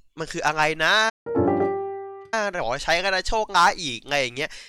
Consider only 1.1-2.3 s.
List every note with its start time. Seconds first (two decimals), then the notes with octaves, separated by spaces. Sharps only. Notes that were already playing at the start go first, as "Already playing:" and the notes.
1.26 A#4
1.35 G2 F3 C#4 F4 A4
1.48 G4
1.60 G4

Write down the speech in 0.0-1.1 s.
มันคืออะไรนะ